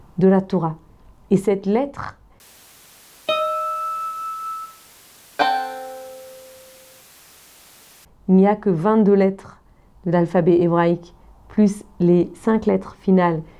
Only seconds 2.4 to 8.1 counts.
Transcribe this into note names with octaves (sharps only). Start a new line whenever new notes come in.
D#5 E6
C4 A4 F#5 G5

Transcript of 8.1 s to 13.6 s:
il n'y a que 22 lettres de l'alphabet hébraïque, plus les 5 lettres finales,